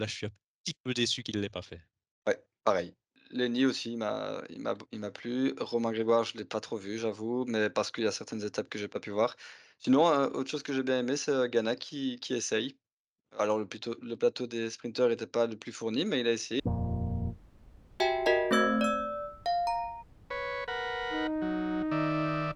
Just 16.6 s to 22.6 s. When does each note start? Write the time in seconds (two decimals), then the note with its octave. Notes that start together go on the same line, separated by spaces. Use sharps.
16.65 D#1 F2 A#2
18.00 F#4 G4 E5 G5 G#5
18.26 F#4 A#4 D#5 A5
18.51 A3 C4 C5 E6 G#6
18.81 D5 E6
19.46 F5
19.67 A#5
20.30 B4 C#5
20.68 A#4 B4 F#5
21.12 D#4
21.42 F#3
21.91 D#3 D5 E5